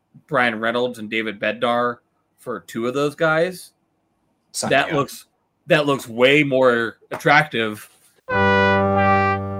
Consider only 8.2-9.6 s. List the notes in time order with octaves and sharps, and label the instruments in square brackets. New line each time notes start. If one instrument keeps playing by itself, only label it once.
[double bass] G2 G3 [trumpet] B4
[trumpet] G4